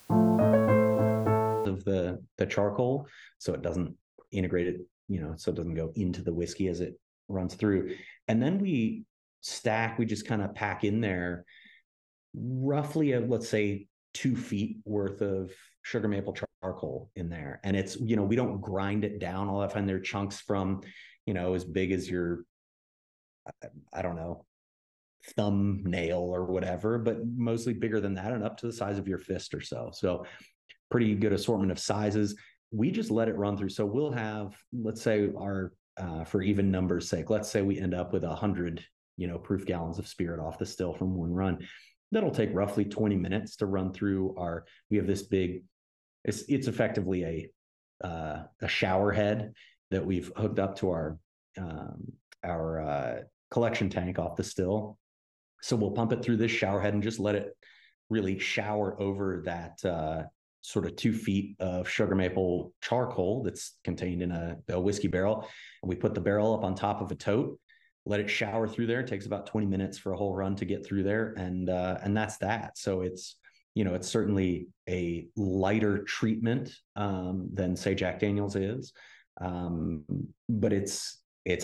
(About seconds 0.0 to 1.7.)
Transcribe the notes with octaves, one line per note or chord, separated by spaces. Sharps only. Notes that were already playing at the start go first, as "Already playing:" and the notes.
A2 F3 A3
A2 A3 D#5
C#5
A2 A3 C5
A2 A3
A2 A3 A4